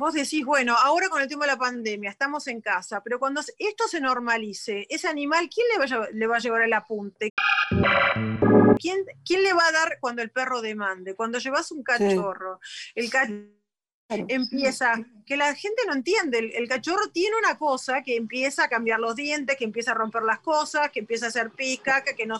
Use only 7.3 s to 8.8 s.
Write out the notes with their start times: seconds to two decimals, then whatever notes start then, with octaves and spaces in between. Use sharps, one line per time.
7.38 G5 G#5 D#6 F6
7.72 F2 A#2 G3
7.83 C#5 D5 E5 F5 G5 B5
8.16 A2
8.42 A2 F#3 G#3 B3 D4 G#4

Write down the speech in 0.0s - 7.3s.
vos decís, bueno, ahora con el tema de la pandemia estamos en casa, pero cuando esto se normalice, ese animal, ¿quién le va a, le va a llevar el apunte?